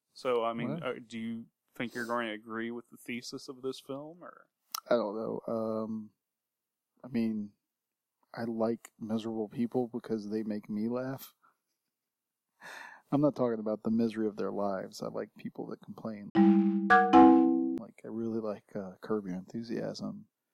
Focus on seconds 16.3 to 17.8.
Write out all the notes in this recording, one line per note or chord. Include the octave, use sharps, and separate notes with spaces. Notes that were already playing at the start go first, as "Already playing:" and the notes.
G3 G#3 E4
A#4 F#5 D6 F6 F#6 G#6
C4 E4 B4 F#5 G#5